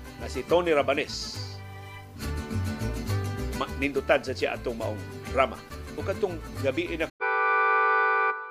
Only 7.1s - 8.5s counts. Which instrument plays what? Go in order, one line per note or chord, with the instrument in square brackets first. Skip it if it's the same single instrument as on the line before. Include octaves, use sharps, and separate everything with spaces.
[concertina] G4 A4 B4 D6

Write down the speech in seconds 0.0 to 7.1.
na si Tony Rabanes. Ma, nindutan sa siya atong maong drama. O kadtong gabi na